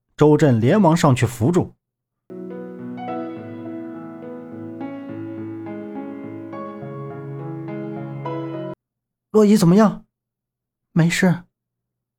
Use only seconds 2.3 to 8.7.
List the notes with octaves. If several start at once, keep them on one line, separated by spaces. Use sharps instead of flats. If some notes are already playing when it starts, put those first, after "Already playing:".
Already playing: B2 F#3 E4
B3
B2
F#5
B3 E4 E5
A2
E4
E3
B3
A2
C#4
A2
A2
G#3
C#4
A2
G#3 C#5 C#6
C#3
C#3
E3
G#3
C#3
E4 B4 B5
F#3 D#5